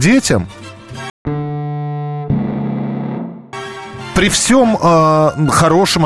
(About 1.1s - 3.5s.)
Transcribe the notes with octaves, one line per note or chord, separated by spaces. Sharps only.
D3
C#3 F3 G#3 A#3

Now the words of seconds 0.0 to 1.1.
детям